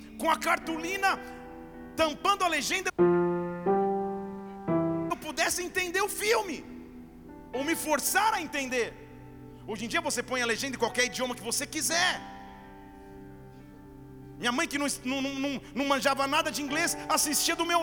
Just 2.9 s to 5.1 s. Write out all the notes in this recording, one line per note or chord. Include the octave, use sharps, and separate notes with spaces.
F3 F4
G3 G4
E3 E4